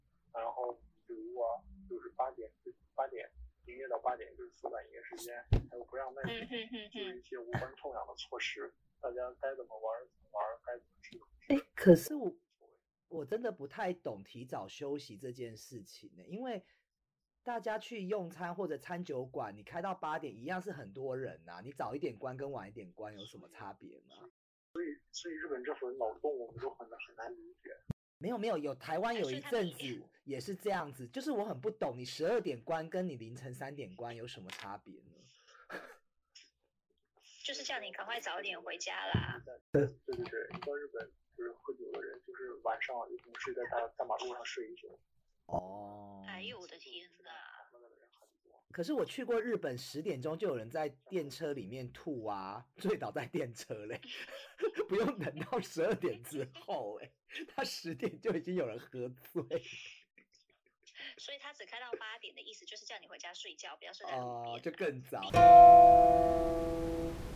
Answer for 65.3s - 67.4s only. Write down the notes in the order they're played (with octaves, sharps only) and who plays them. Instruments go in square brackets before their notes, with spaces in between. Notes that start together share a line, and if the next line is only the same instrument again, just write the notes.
[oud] E3 F4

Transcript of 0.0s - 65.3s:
然后酒屋啊，就是八点八点营业到八点就是缩短营业时间，还有不让卖酒，就是一些无关痛痒的措施，大家该怎么玩儿怎么玩儿，该怎么吃怎么吃。哎，可是我我真的不太懂提早休息这件事情呢，因为大家去用餐或者餐酒馆，你开到八点一样是很多人呐、你早一点关跟晚一点关有什么差别吗？所以所以日本政府的脑洞我们都很难很难理解。没有没有，有台湾哎有一阵子也是这样子，就是我很不懂，你十二点关跟你凌晨三点关有什么差别呢？就是叫你赶快早点回家啦。对对对，一到日本就是喝酒的人，就是晚上有同事在大大马路上睡一宿。哦，哎呦我的天哪！那个人很多。可是我去过日本，十点钟就有人在电车里面吐啊，醉倒在电车嘞，不用等到十二点之后，哎，他十点就已经有人喝醉。所以他只开到八点的意思，就是叫你回家睡觉，不要睡在路边啊，哦就更早了。